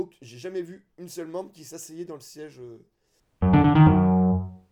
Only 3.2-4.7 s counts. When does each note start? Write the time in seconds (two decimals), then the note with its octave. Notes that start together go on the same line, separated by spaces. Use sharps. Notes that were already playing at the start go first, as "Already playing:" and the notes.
3.42 F#2
3.53 D3
3.64 D3
3.75 D#3
3.86 F#2